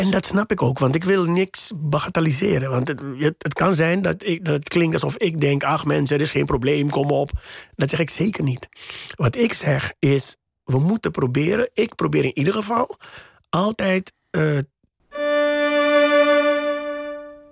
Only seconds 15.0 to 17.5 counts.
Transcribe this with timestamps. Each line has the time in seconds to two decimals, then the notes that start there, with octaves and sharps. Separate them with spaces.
15.17 D4 D5